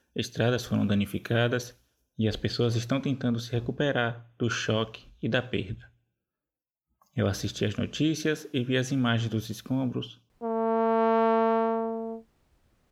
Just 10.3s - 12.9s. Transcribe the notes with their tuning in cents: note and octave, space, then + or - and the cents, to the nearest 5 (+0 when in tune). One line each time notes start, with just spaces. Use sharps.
A3 +45